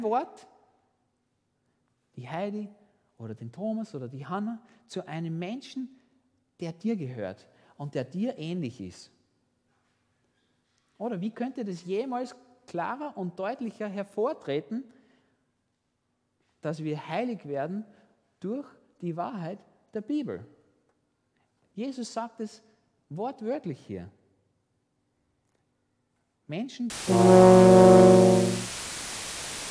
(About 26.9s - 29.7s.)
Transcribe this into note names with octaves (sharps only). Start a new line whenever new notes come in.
A#2 F#3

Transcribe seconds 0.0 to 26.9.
Wort die Heidi oder den Thomas oder die Hanna zu einem Menschen, der dir gehört und der dir ähnlich ist. Oder wie könnte das jemals klarer und deutlicher hervortreten, dass wir heilig werden durch die Wahrheit der Bibel? Jesus sagt es wortwörtlich hier. Menschen,